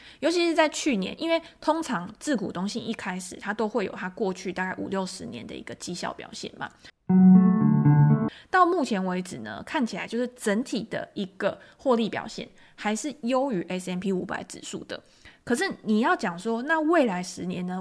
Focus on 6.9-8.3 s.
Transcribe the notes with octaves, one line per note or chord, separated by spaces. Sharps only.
F#3
A3
D3
D3
A3